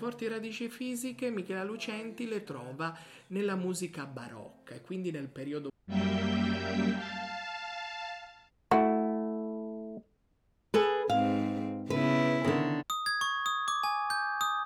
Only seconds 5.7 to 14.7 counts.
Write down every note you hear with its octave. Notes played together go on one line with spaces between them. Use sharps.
F#2 G3 A#3 E5 G5 G6
F5 A5
A3 E4 F#4
G#4 A4 B4
G#2 C4 F5
C#3 B3 E4 B4
D3 D#3
D#6
G#6
C#6
D#6
D6
G#5
G6
D#6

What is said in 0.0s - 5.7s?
forti radici fisiche Michela Lucenti le trova nella musica barocca e quindi nel periodo